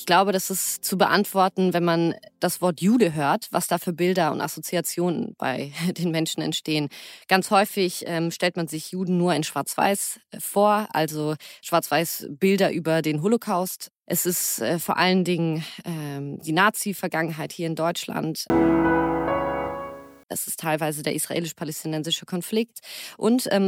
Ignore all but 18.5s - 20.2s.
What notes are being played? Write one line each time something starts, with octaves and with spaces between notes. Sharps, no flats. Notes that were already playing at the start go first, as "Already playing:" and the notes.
Already playing: C#2 C#3 E3 B3 E4
B4
C#5